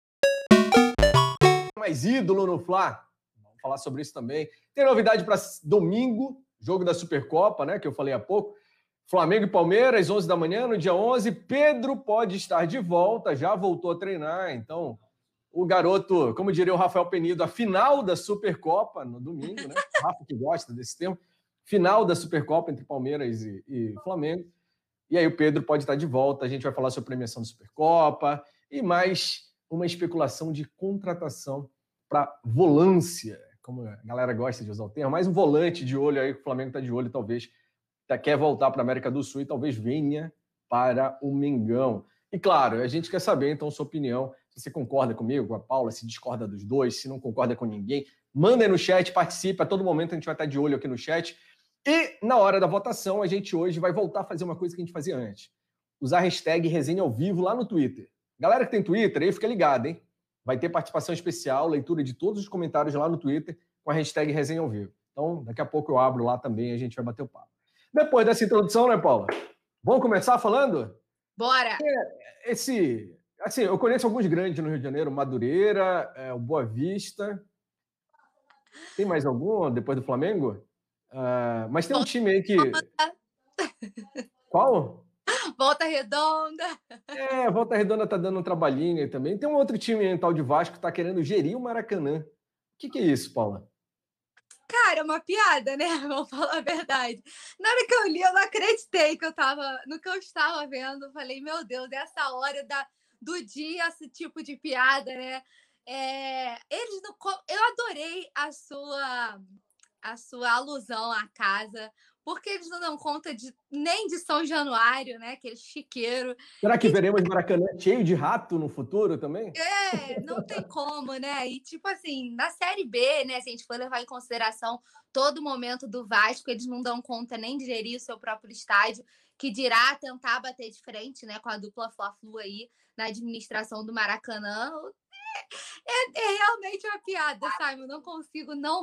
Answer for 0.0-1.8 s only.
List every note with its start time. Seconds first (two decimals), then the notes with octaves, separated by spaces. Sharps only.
0.23 C#5
0.51 G#3 A3 F#4
0.72 B3 A#4 G5
0.99 G#1 D5
1.14 C3 B5 C#6
1.41 D3 F#4 F#5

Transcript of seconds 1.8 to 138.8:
mais ídolo no Fla? falar sobre isso também. Tem novidade para domingo, jogo da Supercopa, né? Que eu falei há pouco. Flamengo e Palmeiras, 11 da manhã, no dia 11. Pedro pode estar de volta, já voltou a treinar. Então, o garoto, como diria o Rafael Penido, a final da Supercopa no domingo, né? O Rafa que gosta desse termo. Final da Supercopa entre Palmeiras e, e Flamengo. E aí o Pedro pode estar de volta. A gente vai falar sobre a premiação da Supercopa e mais uma especulação de contratação para volância, como a galera gosta de usar o termo, mais um volante de olho aí que o Flamengo está de olho, talvez tá, quer voltar para a América do Sul e talvez venha para o Mengão. E claro, a gente quer saber então sua opinião, se você concorda comigo, com a Paula, se discorda dos dois, se não concorda com ninguém, manda no chat, participe, a todo momento a gente vai estar de olho aqui no chat. E na hora da votação, a gente hoje vai voltar a fazer uma coisa que a gente fazia antes. Usar a hashtag resenha ao vivo lá no Twitter. Galera que tem Twitter, aí fica ligado, hein? Vai ter participação especial, leitura de todos os comentários lá no Twitter com a hashtag resenha ao vivo. Então, daqui a pouco eu abro lá também e a gente vai bater o papo. Depois dessa introdução, né, Paula? Vamos começar falando? Bora! É, esse, assim, eu conheço alguns grandes no Rio de Janeiro, Madureira, é, o Boa Vista. Tem mais algum depois do Flamengo? Uh, mas tem um time aí que. Qual? Volta Redonda. É, Volta Redonda tá dando um trabalhinho aí também. Tem um outro time aí, tal de Vasco, que tá querendo gerir o Maracanã. O que, que é isso, Paula? Cara, é uma piada, né? Vamos falar a verdade. Na hora que eu li, eu não acreditei que eu tava no que eu estava vendo. Falei, meu Deus, essa hora da, do dia, esse tipo de piada, né? É, eles não, eu adorei a sua a sua alusão à casa, porque eles não dão conta de, nem de São Januário, né? Aquele chiqueiro. Será que e, veremos Maracanã cheio de rato no futuro também? É, não tem como, né? E tipo assim, na Série B, né? Se a gente for levar em consideração todo o momento do Vasco, eles não dão conta nem de gerir o seu próprio estádio, que dirá tentar bater de frente, né? Com a dupla Fla-Flu aí na administração do Maracanã. É, é, realmente uma piada, Simon. Não consigo não